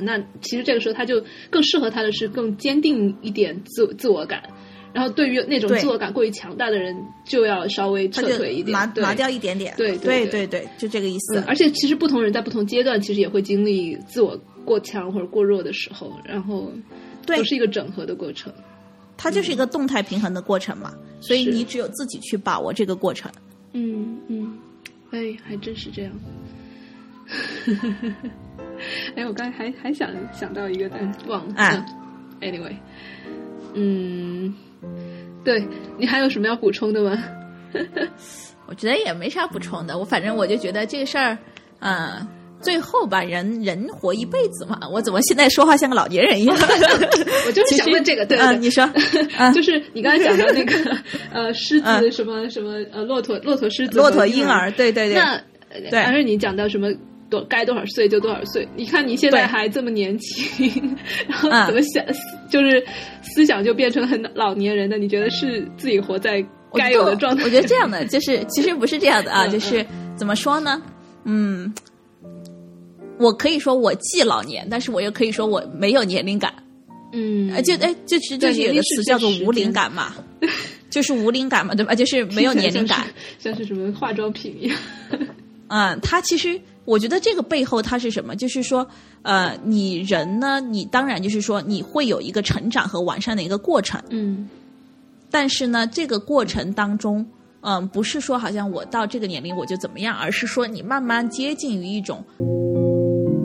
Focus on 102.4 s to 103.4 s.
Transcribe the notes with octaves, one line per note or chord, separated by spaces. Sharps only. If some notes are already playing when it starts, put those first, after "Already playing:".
Already playing: A#2 F3 C4 F4 C5
A#2 F3 C4 F4 C5
C3 D#3 A3 D#4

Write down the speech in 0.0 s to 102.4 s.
那其实这个时候他就更适合他的是更坚定一点自自我感。然后对于那种自我感过于强大的人，就要稍微撤退一点，对拿拿掉一点点。对对对对对，就这个意思。嗯，而且其实不同人在不同阶段，其实也会经历自我过强或者过弱的时候，然后对都是一个整合的过程。它就是一个动态平衡的过程嘛，所以你只有自己去把握这个过程。嗯嗯，哎，还真是这样。哎，我刚才还还想想到一个，但忘了。啊 嗯、，anyway，嗯，对你还有什么要补充的吗？我觉得也没啥补充的，我反正我就觉得这个事儿，嗯、最后吧，人人活一辈子嘛，我怎么现在说话像个老年人一样？我就是想问这个， 对你说，嗯、就是你刚才讲的那个呃狮子嗯什么什么呃骆驼骆驼狮子骆驼婴儿，对对对，那对还是你讲到什么多该多少岁就多少岁？你看你现在还这么年轻，然后嗯怎么想，就是思想就变成很老年人的？你觉得是自己活在该有的状态？我觉得这样的就是，其实不是这样的啊，嗯就是怎么说呢？嗯，我可以说我既老年，但是我又可以说我没有年龄感。嗯，呃，就哎，就是就是有个词叫做无龄感嘛，就是无龄感嘛，对吧？就是没有年龄感。像是，像是什么化妆品一样。嗯，它其实我觉得这个背后它是什么？就是说，呃，你人呢，你当然就是说你会有一个成长和完善的一个过程，嗯但是呢，这个过程当中，嗯、不是说好像我到这个年龄我就怎么样，而是说你慢慢接近于一种